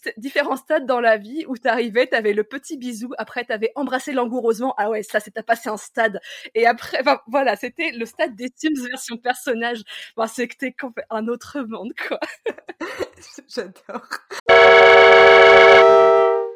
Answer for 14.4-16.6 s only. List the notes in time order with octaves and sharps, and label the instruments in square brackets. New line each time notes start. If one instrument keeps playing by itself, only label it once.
[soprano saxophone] G4 [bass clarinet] A#4 [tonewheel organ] C#5 F#5 [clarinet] E5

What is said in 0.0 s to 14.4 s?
différents stades dans la vie où t'arrivais, t'avais le petit bisou, après t'avais embrassé langoureusement. Ah ouais, ça, c'est t'as passé un stade. Et après, enfin, voilà, c'était le stade des Sims version personnage. Enfin, c'était un autre monde, quoi. J'adore.